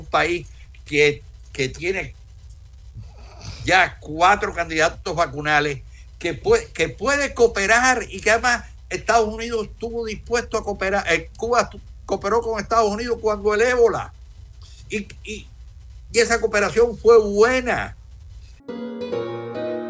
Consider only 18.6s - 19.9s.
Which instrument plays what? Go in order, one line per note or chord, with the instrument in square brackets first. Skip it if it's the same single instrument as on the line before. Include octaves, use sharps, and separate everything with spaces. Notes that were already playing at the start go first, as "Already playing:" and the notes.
Already playing: [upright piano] C#4
[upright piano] A#3 [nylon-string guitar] G#4 B4
[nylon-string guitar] B4
[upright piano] A#2 [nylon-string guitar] A#4 C#5
[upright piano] D#4 [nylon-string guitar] B4 D#5